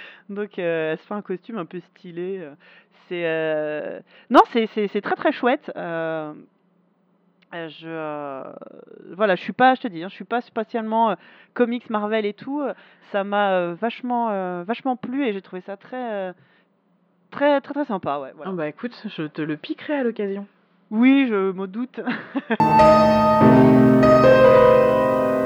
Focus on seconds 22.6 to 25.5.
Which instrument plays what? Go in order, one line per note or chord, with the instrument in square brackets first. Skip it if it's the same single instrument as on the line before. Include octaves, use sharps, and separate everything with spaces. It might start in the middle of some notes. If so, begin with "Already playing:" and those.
Already playing: [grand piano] D#3 A3 D#4 A5
D#5
C3 D#3 A3 D#4
D#5
C5
B4